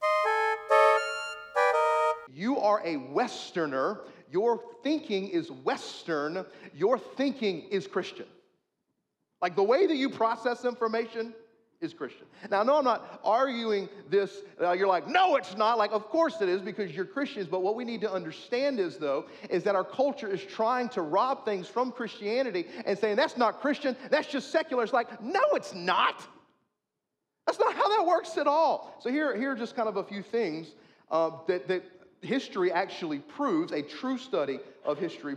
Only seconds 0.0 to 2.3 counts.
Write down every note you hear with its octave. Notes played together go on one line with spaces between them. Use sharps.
D#5 C6
A4 G#5
A4 C#5 D#5
F6
B4 D5 G5 G#5
A#4 D#5